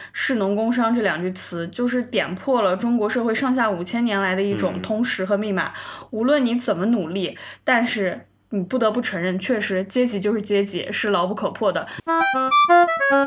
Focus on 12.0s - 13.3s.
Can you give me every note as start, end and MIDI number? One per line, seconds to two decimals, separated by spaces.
12.08 12.20 64
12.21 12.33 79
12.34 12.48 60
12.51 12.64 86
12.69 12.83 65
12.88 12.96 76
13.00 13.11 73
13.11 13.23 61